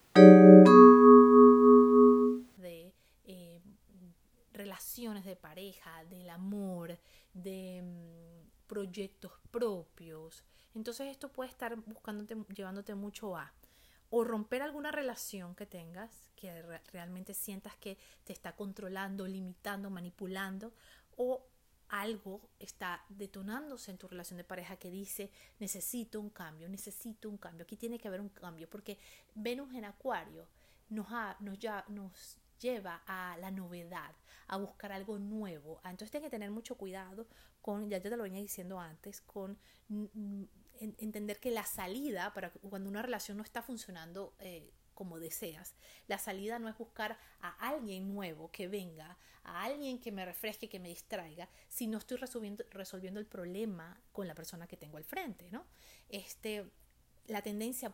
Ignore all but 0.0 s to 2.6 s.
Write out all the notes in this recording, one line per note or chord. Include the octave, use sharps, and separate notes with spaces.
F#3 D#4 G4 G#4 C#5 D5
B3 G#4 C#6 D#6